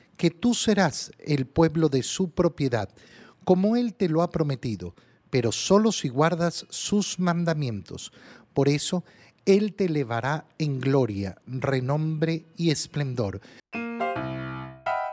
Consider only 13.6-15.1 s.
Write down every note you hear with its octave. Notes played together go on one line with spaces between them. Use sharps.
A#3 D#7 E7
G4 C5 F5
C2
D#5 E5 F#5 G5 B5 F6